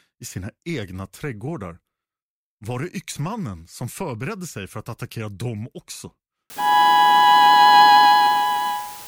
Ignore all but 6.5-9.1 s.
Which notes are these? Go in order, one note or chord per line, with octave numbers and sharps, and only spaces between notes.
G#5 B5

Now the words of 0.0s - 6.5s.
i sina egna trädgårdar. Var det yxmannen som förberedde sig för att attackera dem också?